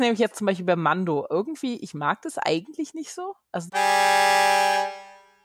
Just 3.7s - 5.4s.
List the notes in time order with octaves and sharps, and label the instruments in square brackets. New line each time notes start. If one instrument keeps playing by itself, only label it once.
[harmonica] G3 G4 G#4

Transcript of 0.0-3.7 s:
nämlich jetzt zum Beispiel bei Mando irgendwie, ich mag das eigentlich nicht so, also